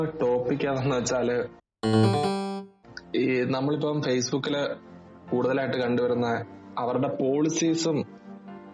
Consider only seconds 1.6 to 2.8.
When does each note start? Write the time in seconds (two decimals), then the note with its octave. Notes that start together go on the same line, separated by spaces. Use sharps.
1.83 A2
1.93 A2
2.03 G3
2.13 D3
2.23 G3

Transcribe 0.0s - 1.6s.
ടോപ്പിക് ആണെന്ന് വെച്ചാൽ